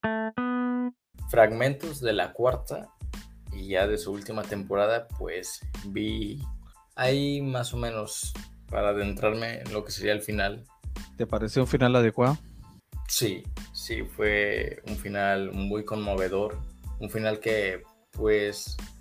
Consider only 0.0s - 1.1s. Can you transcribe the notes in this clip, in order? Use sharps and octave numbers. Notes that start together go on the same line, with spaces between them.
A3
B3